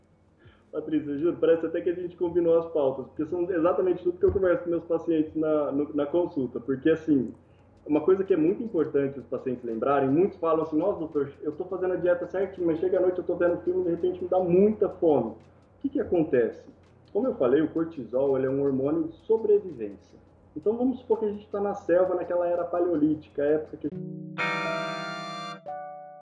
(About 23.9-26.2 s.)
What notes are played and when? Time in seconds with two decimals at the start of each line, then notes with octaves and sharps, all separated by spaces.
23.92 D#3 F#3
24.38 E3 G3 D#4 F5 D6 F6
24.65 E5
25.66 D5 F#5